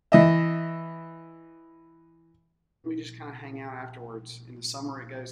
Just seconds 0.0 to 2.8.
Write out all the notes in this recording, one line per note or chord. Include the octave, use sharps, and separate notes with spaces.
E3 D#5 E5